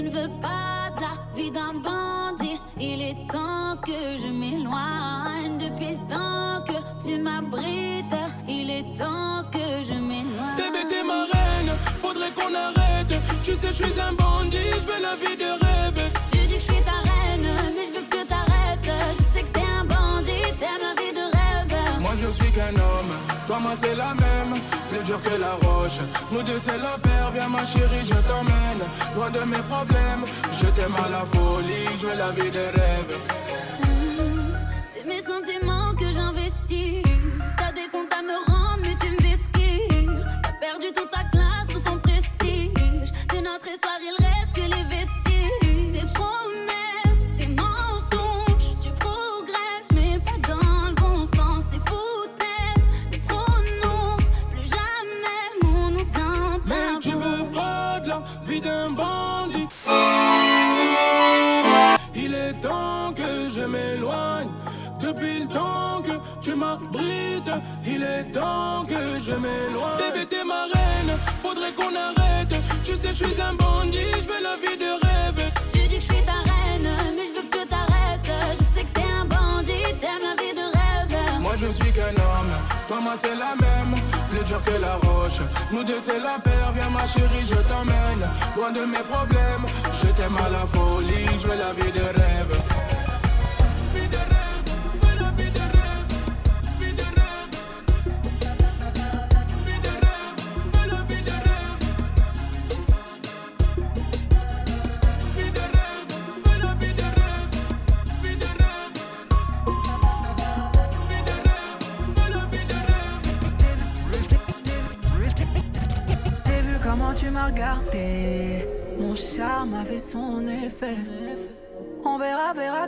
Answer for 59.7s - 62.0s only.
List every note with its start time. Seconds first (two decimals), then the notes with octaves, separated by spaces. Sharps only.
59.86 A3 C#4 F4 A4 D#6
60.31 B5
60.75 D4 F#4 A4
61.19 B5
61.63 A3 C4 E4 G4 C6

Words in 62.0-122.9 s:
Que la roche. Nous deux c'est la paire, viens ma chérie, je t'emmène. Loin de mes problèmes, je t'aime à la folie, je veux la vie de rêve. Mon charme a fait son effet. On verra, verra